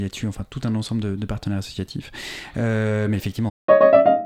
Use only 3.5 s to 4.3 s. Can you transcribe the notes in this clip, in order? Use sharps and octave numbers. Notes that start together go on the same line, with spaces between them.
C#5 D#5
C#5 D#5
D5 E5
D#5 F5